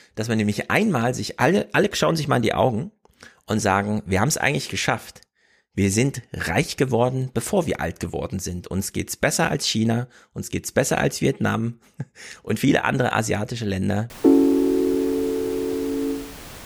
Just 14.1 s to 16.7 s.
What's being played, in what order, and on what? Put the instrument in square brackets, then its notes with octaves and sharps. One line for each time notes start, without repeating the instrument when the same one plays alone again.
[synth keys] C#4 E4 F#4 A4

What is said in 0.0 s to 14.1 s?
dass man nämlich einmal sich alle, alle schauen sich mal in die Augen und sagen, wir haben es eigentlich geschafft. Wir sind reich geworden, bevor wir alt geworden sind. Uns geht's besser als China, uns geht's besser als Vietnam und viele andere asiatische Länder.